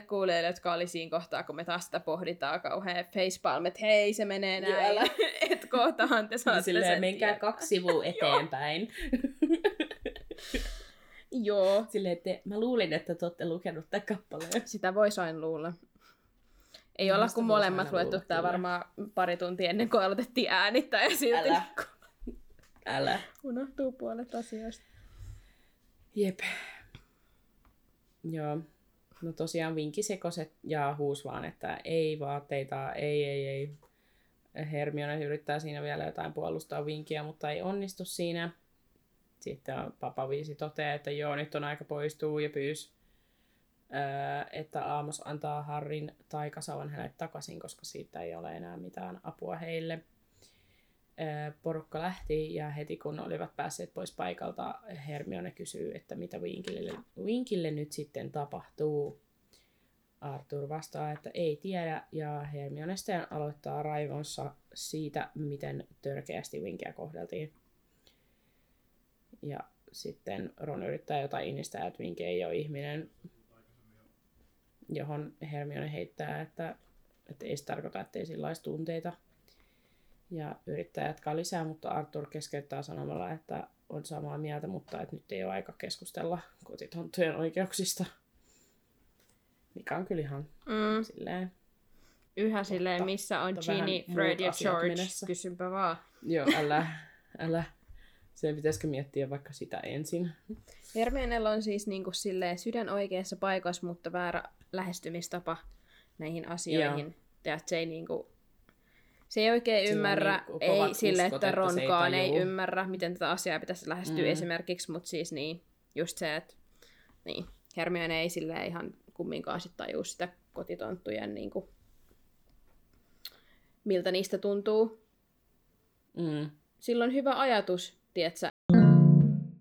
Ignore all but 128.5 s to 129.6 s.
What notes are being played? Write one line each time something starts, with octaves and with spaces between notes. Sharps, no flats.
D3 F3 G#3 A#3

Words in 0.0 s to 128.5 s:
kuulijoille, jotka oli siinä kohtaa, kun me taas sitä pohditaan kauhean facepalm, että hei, se menee näin. Että kohtahan te saatte Silleen, sen menkää tietää. kaksi sivua eteenpäin. Joo, Silleen, että mä luulin, että te olette lukenut tämän kappaleen. sitä voisi aina luulla. Ei olla kuin molemmat luettu luulla, tämä kyllä. varmaan pari tuntia ennen kuin aloitettiin äänittää ja silti Älä. Älä. unohtuu puolet asioista. Jep. Joo. No tosiaan vinkki sekoset ja huus vaan, että ei vaatteita, ei, ei, ei. Hermione yrittää siinä vielä jotain puolustaa vinkiä, mutta ei onnistu siinä. Sitten Papa Viisi toteaa, että joo, nyt on aika poistuu ja pyys, öö, että Aamos antaa Harrin taikasavan hänelle takaisin, koska siitä ei ole enää mitään apua heille. Porukka lähti ja heti kun olivat päässeet pois paikalta, Hermione kysyy, että mitä Winkille, Winkille nyt sitten tapahtuu. Arthur vastaa, että ei tiedä, ja Hermione sitten aloittaa raivonsa siitä, miten törkeästi Winkia kohdeltiin. Ja sitten Ron yrittää jotain inistää, että Wink ei ole ihminen, johon Hermione heittää, että, että ei se tarkoita, että ei sillä olisi tunteita. Ja yrittää jatkaa lisää, mutta Arthur keskeyttää sanomalla, että on samaa mieltä, mutta että nyt ei ole aika keskustella kotitonttujen oikeuksista. Mikä on kyllä ihan Mm. silleen, Yhä silleen, missä on mutta Ginny, Fred ja George. menossa. Kysynpä vaan. joo, älä, älä. Se pitäisikö miettiä vaikka sitä ensin. Hermionella on siis niinku silleen sydän oikeassa paikassa, mutta väärä lähestymistapa näihin asioihin. Ja että se ei niinku, se ei oikein on ymmärrä, niinku ei sille, uskot, että se ei Ronkaan ei, tajuu. ymmärrä, miten tätä asiaa pitäisi lähestyä mm. esimerkiksi, mutta siis niin, just se, että niin, Hermione ei silleen ihan kumminkaan sit tajuu sitä kotitonttujen niinku, miltä niistä tuntuu. Mm. Silloin hyvä ajatus, tietsä,